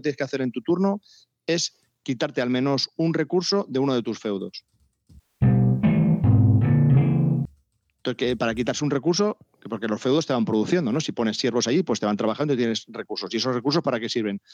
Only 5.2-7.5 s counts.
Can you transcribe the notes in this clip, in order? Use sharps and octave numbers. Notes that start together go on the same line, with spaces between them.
B2 G3
D#3 E3 G3 A3
G#2 B2 C4
A#2 D3
C#3 E3 A#3